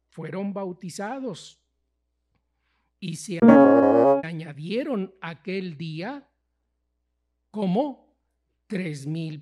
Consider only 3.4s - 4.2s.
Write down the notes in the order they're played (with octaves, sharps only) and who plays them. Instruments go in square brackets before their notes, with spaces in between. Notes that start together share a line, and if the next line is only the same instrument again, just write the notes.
[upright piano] A#3
[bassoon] D#3 [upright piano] C#4
[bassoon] C#3
G#2
A#2
G#2
A#2
C#3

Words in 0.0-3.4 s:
fueron bautizados y se